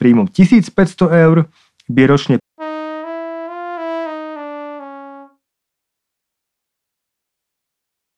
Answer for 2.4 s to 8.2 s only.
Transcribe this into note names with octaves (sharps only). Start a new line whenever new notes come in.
D#4
E4
F4
E4
D#4
D4
C#4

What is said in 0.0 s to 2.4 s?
príjmom 1500 eur by ročne